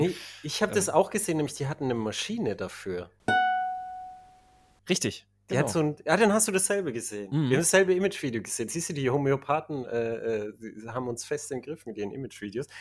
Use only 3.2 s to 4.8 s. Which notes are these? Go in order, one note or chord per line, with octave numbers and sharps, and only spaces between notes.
F#5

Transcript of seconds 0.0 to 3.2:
Nee, ich habe ähm, das auch gesehen, nämlich die hatten eine Maschine dafür.